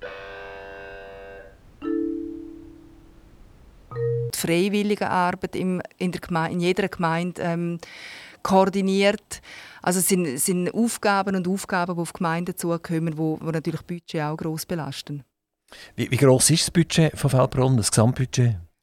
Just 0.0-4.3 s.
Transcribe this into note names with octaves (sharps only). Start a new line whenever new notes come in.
B4 D5
D4 E4 A4
B2 A#4